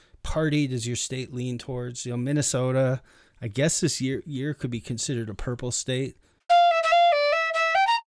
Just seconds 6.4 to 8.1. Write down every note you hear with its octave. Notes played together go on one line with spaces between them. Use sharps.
F5
E5
E5
F5
D5
E5
E5
G5
A#5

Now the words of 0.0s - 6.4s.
party does your state lean towards? You know, Minnesota, I guess this year year could be considered a purple state